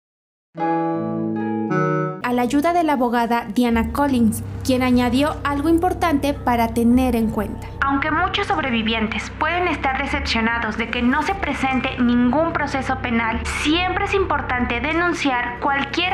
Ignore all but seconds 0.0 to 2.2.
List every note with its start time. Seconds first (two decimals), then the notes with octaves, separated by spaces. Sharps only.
0.57 E3 D4 G#4 D5
0.95 A2
1.36 G#4 A#4
1.70 D#3 F#3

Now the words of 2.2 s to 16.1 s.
a la ayuda de la abogada Diana Collins, quien añadió algo importante para tener en cuenta. Aunque muchos sobrevivientes pueden estar decepcionados de que no se presente ningún proceso penal, siempre es importante denunciar cualquier